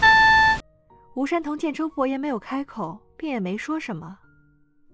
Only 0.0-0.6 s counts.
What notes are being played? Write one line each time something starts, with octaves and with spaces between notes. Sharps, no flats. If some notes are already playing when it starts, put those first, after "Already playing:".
A5